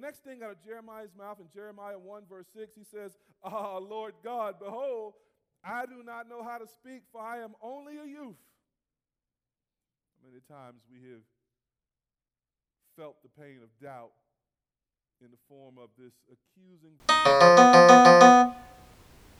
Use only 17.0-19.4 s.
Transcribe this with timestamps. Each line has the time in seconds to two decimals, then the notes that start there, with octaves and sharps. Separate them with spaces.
17.09 D#4
17.26 C#3
17.41 F3
17.57 B3
17.73 F3
17.89 B3
18.05 F3
18.21 B3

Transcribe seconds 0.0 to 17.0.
the next thing out of Jeremiah's mouth in Jeremiah 1, verse 6, he says, Ah, Lord God, behold, I do not know how to speak, for I am only a youth. How many times we have felt the pain of doubt in the form of this accusing